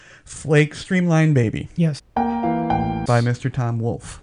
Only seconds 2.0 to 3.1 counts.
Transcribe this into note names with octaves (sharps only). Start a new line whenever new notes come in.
A#3 G5
E3 F5
A1 G5